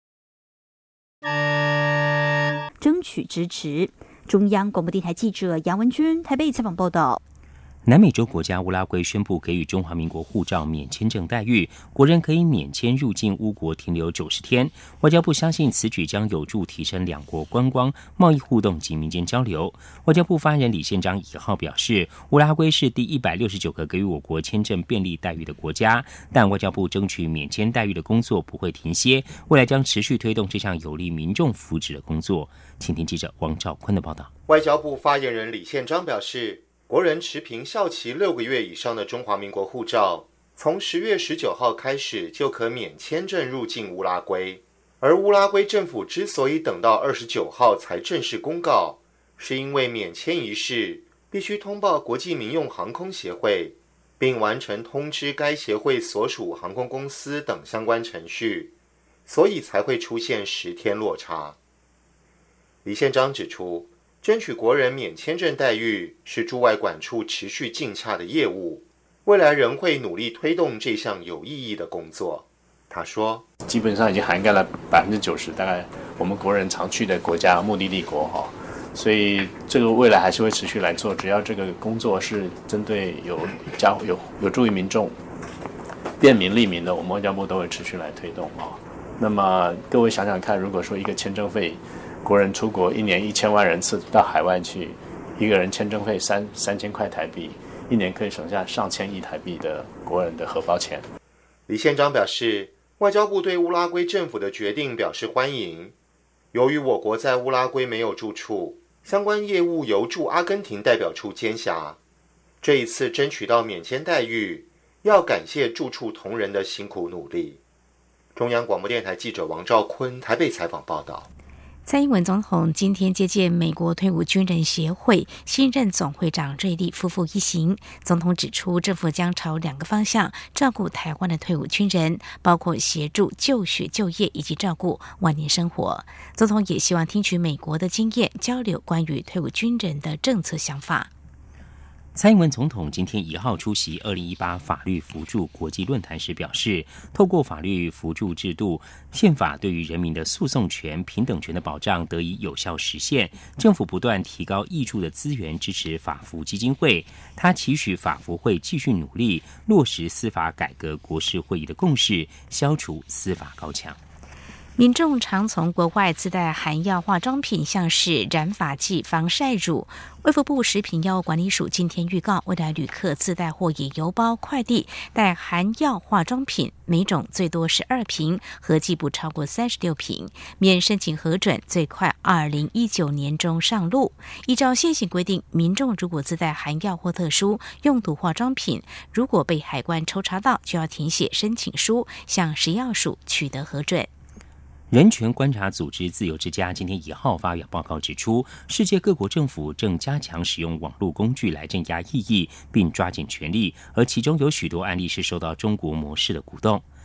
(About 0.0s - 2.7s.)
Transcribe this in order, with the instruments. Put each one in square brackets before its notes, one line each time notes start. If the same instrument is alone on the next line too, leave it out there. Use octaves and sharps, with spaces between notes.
[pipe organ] D3 D4 D5 A5 A#5 G#6